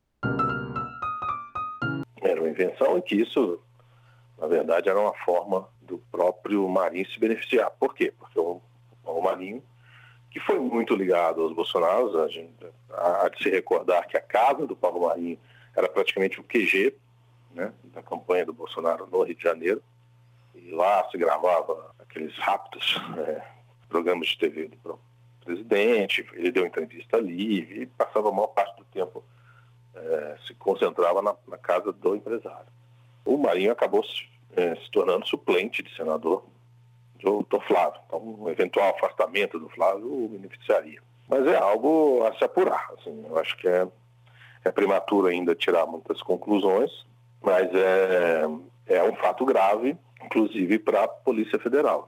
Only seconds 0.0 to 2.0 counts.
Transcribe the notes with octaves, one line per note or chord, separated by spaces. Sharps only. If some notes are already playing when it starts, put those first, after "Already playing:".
C#2 B2 G3 A#3 F6
E6
F6
E6
D#6
D#6
D6
D#6
C#3 E3 F6